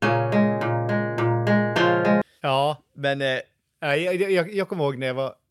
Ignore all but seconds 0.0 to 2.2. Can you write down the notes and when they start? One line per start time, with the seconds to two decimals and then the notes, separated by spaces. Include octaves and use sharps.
0.02 A#2 C#3 C#4
0.32 G#3
0.61 A#2
0.89 G#3
1.18 A#2
1.47 G#3
1.76 C#3 F3 F4
2.05 G#3